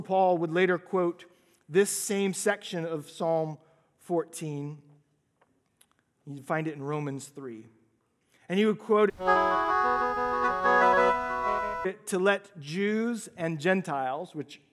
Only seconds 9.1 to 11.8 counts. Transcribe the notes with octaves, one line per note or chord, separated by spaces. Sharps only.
F#3
G#4
E4
F#4
F#4
B3
B3
B3
F#4
B4
F#3 G#4
B3 G#4 C#5
F#3 B4 E5
C#5
B3 B4 E5
B3
F#4
G#3
G#3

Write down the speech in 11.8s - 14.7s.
it to let Jews and Gentiles, which